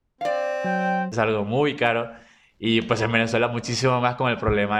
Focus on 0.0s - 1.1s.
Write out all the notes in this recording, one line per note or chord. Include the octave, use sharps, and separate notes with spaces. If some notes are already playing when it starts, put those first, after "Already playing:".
C4 D5 F5
F#3 G5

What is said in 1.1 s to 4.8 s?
es algo muy caro y pues en Venezuela muchísimo más con el problema